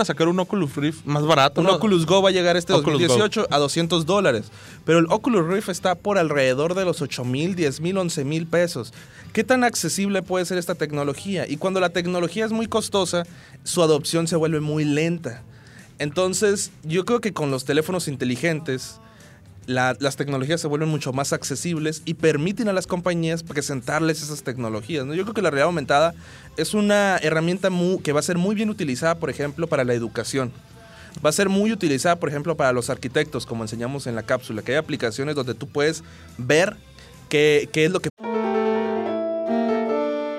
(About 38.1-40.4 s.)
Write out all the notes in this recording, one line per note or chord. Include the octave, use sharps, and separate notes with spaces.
A3 A#4
A4
G4
A4
A4
A#4
G4
F4
E4
A#3 G4
A4
D4 A4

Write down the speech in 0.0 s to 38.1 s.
a sacar un Oculus Rift más barato. Un ¿no? Oculus Go va a llegar este Oculus 2018 a 200 dólares. Pero el Oculus Rift está por alrededor de los 8 mil, 10 mil, 11 mil pesos. ¿Qué tan accesible puede ser esta tecnología? Y cuando la tecnología es muy costosa, su adopción se vuelve muy lenta. Entonces, yo creo que con los teléfonos inteligentes, la- las tecnologías se vuelven mucho más accesibles y permiten a las compañías presentarles esas tecnologías. ¿no? Yo creo que la realidad aumentada es una herramienta mu- que va a ser muy bien utilizada, por ejemplo, para la educación. Va a ser muy utilizada, por ejemplo, para los arquitectos, como enseñamos en la cápsula, que hay aplicaciones donde tú puedes ver qué, qué es lo que